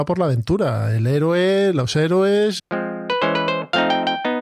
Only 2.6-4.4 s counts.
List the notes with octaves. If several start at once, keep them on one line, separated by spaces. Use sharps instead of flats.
F3 G#3 C4
B4
E3 G#3 C#4 C5
B4
C5
F3 A3 C4 D#4 F5
G5
G5
B3 D#4